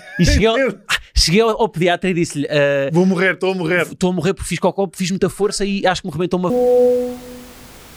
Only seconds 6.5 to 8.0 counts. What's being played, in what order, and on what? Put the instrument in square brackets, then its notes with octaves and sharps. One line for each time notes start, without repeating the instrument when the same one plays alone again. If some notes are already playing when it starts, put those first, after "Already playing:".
Already playing: [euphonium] B3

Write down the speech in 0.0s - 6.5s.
e cheguei ao, cheguei ao, pediatra e disse-lhe, "Ah, Vou morrer, estou a morrer. estou a morrer porque fiz cocó, fiz muita força e acho que me rebentou uma